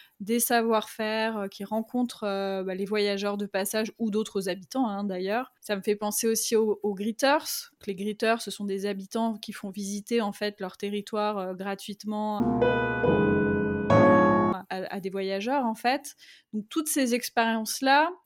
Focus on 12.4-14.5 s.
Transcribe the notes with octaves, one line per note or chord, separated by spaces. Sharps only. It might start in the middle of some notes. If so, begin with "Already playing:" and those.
Already playing: C#2 B2 A#3 F4
B4
F#1 F2 D#3 G#3 B4
A#1 G#2 F3 B3 C#5